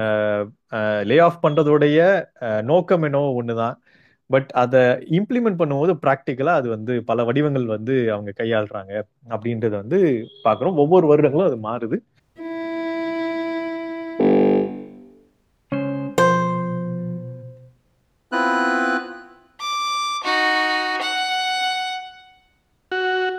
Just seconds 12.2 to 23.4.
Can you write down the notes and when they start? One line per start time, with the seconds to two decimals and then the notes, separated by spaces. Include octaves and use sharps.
12.41 E4
14.19 G1
15.72 C#3 G#3 C#4 C5
16.18 B2 F3 C5
18.32 B3 C4 E4 F4 B4 F#6
19.60 D6
20.23 D#4 F#4
21.01 F#5
22.92 F#4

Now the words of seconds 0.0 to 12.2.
லே ஆஃப் பண்றதோடைய நோக்கம் என்னவோ ஒண்ணுதான். பட் அதை இம்ப்ளிமெண்ட் பண்ணும்போது ப்ராக்டிக்கலா அது வந்து பல வடிவங்கள் வந்து அவங்க கையாளுறாங்க. அப்படின்றத வந்து பாக்குறோம் ஒவ்வொரு வருடங்களும் அது மாறுது.